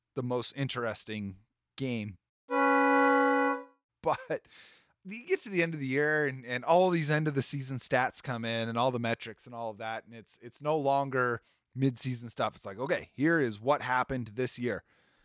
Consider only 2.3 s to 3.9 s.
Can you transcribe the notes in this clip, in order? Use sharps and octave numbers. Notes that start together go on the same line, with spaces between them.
C#4 B4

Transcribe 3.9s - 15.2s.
But you get to the end of the year and, and all these end of the season stats come in and all the metrics and all of that, and it's it's no longer mid-season stuff. It's like, okay, here is what happened this year.